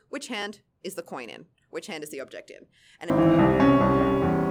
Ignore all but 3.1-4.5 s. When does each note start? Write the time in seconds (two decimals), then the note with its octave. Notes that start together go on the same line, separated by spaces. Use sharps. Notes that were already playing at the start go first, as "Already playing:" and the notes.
Already playing: G#1 C4 E4
3.18 E3
3.39 C2
3.59 C3 C#4
3.81 C2
4.01 G3
4.22 E2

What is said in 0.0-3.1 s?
which hand is the coin in, which hand is the object in. And